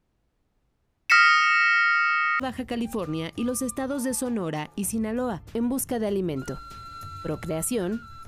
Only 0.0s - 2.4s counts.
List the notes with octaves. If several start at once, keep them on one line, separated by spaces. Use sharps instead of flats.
D#6 F6 A#6 B6 C#7 E7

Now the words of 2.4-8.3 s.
Baja California y los estados de Sonora y Sinaloa, en busca de alimento, procreación